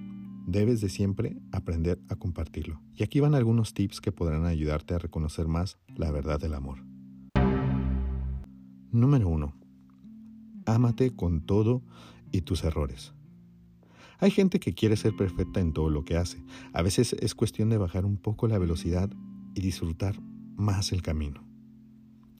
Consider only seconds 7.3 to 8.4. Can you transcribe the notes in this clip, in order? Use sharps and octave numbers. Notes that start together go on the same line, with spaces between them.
C2